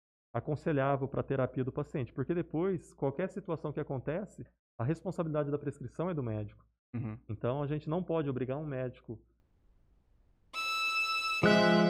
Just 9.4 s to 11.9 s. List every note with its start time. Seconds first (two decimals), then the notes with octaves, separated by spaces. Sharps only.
10.55 E6
11.43 F3 G#3 C4 E5 F#6